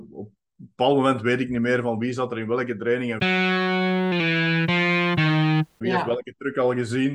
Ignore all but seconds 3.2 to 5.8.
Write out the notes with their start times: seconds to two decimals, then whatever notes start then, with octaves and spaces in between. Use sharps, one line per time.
3.22 F#3
4.12 F3
4.20 E3
4.68 F3
5.18 D#3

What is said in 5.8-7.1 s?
wie Ja. heeft welke truc al gezien.